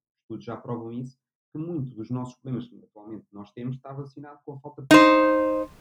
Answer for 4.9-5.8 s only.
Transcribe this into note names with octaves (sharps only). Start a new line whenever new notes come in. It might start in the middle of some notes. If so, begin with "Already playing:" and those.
D#4 C5